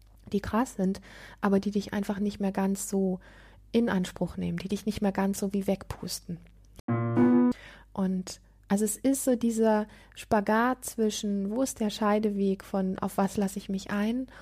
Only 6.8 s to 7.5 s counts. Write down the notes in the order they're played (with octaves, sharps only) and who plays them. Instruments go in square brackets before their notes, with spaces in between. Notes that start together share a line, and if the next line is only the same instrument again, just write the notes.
[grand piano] A#2
[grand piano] B3 [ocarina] F4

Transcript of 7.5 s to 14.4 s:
Und also es ist so dieser Spagat zwischen, wo ist der Scheideweg von, auf was lasse ich mich ein